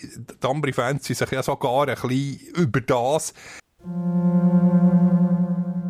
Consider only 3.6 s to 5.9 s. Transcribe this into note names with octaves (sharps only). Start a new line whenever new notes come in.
F3 F#3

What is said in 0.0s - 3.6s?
Die Ambri-Fans sind sich ja sogar ein bisschen über das